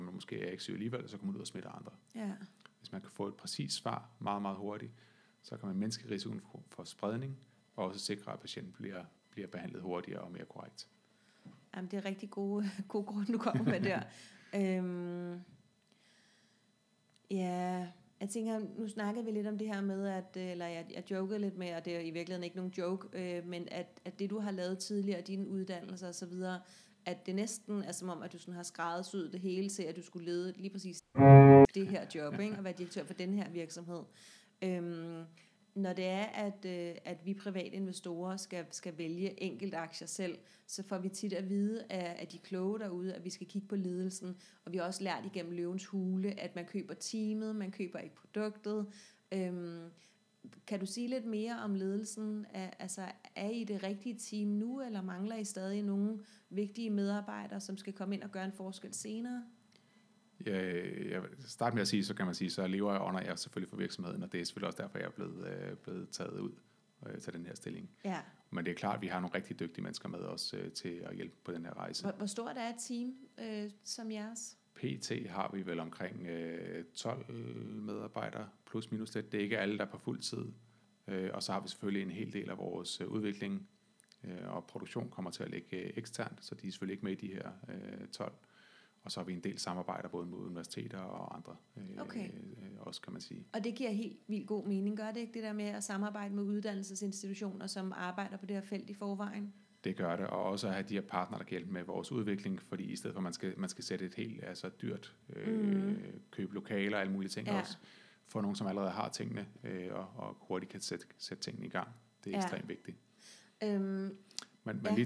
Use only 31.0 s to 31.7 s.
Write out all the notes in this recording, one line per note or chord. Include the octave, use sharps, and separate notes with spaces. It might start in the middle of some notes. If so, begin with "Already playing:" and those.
C#3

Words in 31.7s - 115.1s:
det her job, ikke? og være direktør for den her virksomhed. Øhm, når det er, at, øh, at vi private investorer skal, skal vælge enkelt aktier selv, så får vi tit at vide af, af de kloge derude, at vi skal kigge på ledelsen. Og vi har også lært igennem løvens hule, at man køber teamet, man køber ikke produktet. Øhm, kan du sige lidt mere om ledelsen? Er, altså, er I det rigtige team nu, eller mangler I stadig nogle vigtige medarbejdere, som skal komme ind og gøre en forskel senere? Jeg, jeg vil starte med at sige, så kan man sige, så lever jeg under jeg selvfølgelig for virksomheden, og det er selvfølgelig også derfor, jeg er blevet, øh, blevet taget ud øh, til den her stilling. Ja. Men det er klart, at vi har nogle rigtig dygtige mennesker med os øh, til at hjælpe på den her rejse. Hvor, hvor stort er et team øh, som jeres? PT har vi vel omkring øh, 12 medarbejdere, plus minus lidt. Det er ikke alle, der er på fuld tid. Øh, og så har vi selvfølgelig en hel del af vores øh, udvikling øh, og produktion kommer til at ligge øh, eksternt, så de er selvfølgelig ikke med i de her øh, 12. Og så har vi en del samarbejder både med universiteter og andre øh, Okay. øh, også, kan man sige. Og det giver helt vildt god mening, gør det ikke det der med at samarbejde med uddannelsesinstitutioner, som arbejder på det her felt i forvejen? Det gør det, og også at have de her partnere, der kan hjælpe med vores udvikling, fordi i stedet for, at man skal, man skal sætte et helt altså dyrt, øh, mm. købe lokaler og alle mulige ting Ja. også, få nogen, som allerede har tingene, øh, og, og hurtigt kan sætte, sætte tingene i gang. Det er ja. ekstremt vigtigt. Øhm, Men, men Ja. lige